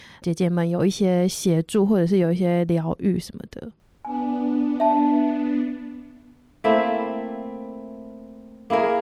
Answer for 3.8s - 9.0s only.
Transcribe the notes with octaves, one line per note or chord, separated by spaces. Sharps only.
B3 D4 G#5
E5 A5
A3 A#3 C4 E4
A#3 E4 G#4 A#4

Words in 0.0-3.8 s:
姐姐们有一些协助，或者是有一些疗愈什么的。